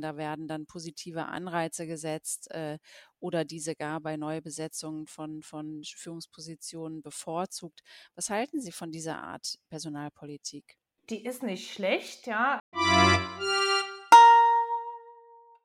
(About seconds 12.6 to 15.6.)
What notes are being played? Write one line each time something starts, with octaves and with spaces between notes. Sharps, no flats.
F#2 E4 F4 B5 D6
G4 F6
A#4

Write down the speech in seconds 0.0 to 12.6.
Da werden dann positive Anreize gesetzt äh, oder diese gar bei Neubesetzungen von, von Führungspositionen bevorzugt. Was halten Sie von dieser Art Personalpolitik? Die ist nicht schlecht, ja.